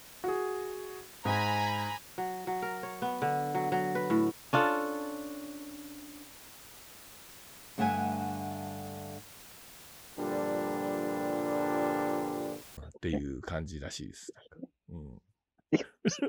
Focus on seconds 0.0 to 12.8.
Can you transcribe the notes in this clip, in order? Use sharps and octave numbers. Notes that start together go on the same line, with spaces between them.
F#4 G#4
G#2 G#5 A#5 B5
F#3
F#3
A#4
C#5
B3
D3
F#3
F#3
B4
A2
C#4 D4 F4 A4
G2 D3 A3 E5 F#5 G#5
G2 A#2 D3 F3 G3 D4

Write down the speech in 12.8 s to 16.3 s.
っていう感じらしいです。うん。